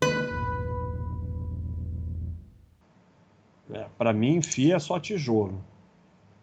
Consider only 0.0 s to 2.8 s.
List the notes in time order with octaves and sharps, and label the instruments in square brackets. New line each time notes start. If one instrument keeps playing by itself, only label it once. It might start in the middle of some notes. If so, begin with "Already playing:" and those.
[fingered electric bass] D#3 G#3 A#3 [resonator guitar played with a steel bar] B4
[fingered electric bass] E1 A#1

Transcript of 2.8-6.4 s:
É, Para mim, FII é só tijolo.